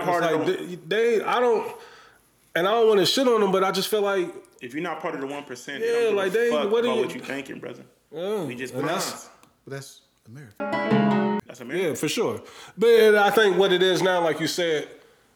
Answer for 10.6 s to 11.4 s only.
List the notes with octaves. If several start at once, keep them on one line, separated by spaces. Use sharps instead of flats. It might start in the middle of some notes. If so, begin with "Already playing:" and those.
Already playing: G#3 C#4
E4
A3
C#3 G#3
F#3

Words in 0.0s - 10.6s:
part it's of like the- they, they- I don't, and I don't want to shit on them, but I just feel like, if you're not part of the one percent, Yeah, like they- what are you- what you thinking, brother. Yeah, We just and that's. But that's America.